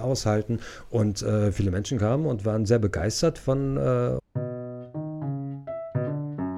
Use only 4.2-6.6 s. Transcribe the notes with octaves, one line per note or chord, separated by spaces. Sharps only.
B2
D#3
C#3
E5
B2
D3
F#2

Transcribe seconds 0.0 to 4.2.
aushalten. Und äh, viele Menschen kamen und waren sehr begeistert von äh,